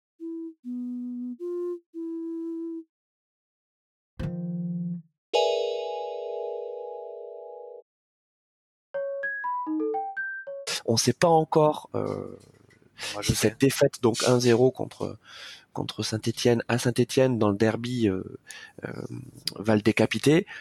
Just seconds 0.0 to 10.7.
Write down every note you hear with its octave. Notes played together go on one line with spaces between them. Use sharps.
E4
B3
F4
E4
D#3 F3
G#4 A#4 B4 D5 E5 G#5
C#5
G#6
B5
D#4
A4
G5
G6
C#5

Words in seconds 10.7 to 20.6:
On ne sait pas encore Moi, je cette défaite donc 1-0 contre contre Saint-Étienne à Saint-Étienne dans le derby va le décapiter,